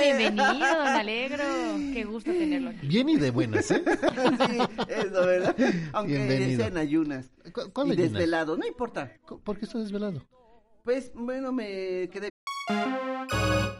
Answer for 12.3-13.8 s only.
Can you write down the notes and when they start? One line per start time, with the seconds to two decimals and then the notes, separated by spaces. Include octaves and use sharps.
12.47 C#6
12.67 G#3 F5
12.86 C4
13.29 B1 G#2 C#5 D#6 F#6 D#7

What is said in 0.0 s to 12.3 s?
bienvenido, don Alegro. Qué gusto tenerlo aquí. Bien y de buenas, ¿eh? Sí, eso, ¿verdad? Aunque Bienvenido. ayunas. ¿Cu- cuál y ayunas? desvelado, no importa. ¿Por qué está desvelado? Pues, bueno, me quedé